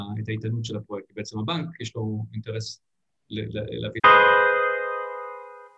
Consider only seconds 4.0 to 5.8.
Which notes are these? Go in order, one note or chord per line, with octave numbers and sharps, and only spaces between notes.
G#4 B4 C5 D#5